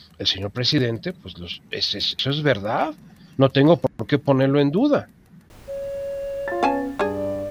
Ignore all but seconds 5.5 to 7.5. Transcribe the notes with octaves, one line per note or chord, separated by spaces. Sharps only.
C#5
F4 A6
B3 C#4 F5 G#5 A5
G2 D4 G#4 D5